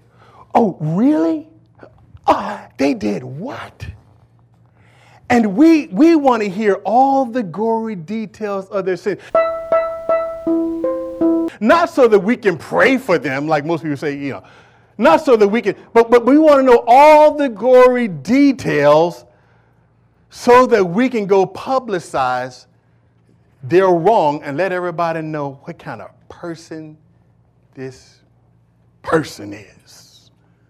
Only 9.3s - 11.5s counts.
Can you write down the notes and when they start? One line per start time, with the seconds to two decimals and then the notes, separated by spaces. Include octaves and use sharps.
9.35 E5
9.72 E5
10.09 E5
10.47 E4
10.84 C5
11.21 E4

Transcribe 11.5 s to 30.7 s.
Not so that we can pray for them, like most people say, you know, not so that we can, but, but we want to know all the gory details so that we can go publicize their wrong and let everybody know what kind of person this person is.